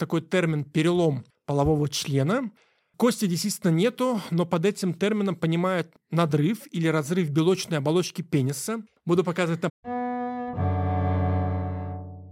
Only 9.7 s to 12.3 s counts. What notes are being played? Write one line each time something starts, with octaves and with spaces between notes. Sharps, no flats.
B3
F#2 D3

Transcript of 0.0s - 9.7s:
такой термин перелом полового члена. Кости действительно нету, но под этим термином понимают надрыв или разрыв белочной оболочки пениса. Буду показывать на